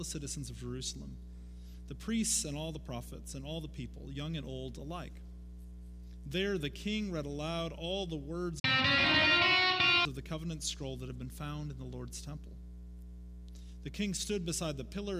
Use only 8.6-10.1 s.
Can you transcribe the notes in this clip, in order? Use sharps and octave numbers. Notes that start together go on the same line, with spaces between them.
C4
C#4
F4
D#4
D#4
F4
F#4
F4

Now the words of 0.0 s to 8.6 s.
citizens of Jerusalem the priests and all the prophets and all the people, young and old alike. There the king read aloud all the words